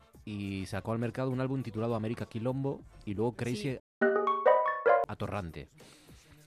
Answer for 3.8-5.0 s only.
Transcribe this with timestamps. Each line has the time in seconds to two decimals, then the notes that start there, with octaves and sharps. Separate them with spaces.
4.01 A#3 G4 D#5 F#6
4.16 G#4
4.27 C#6
4.46 B4 C5 D5 D#5 F#5 B5
4.66 C#6 A6
4.86 A#4 B4 C#5 D5 F5 C6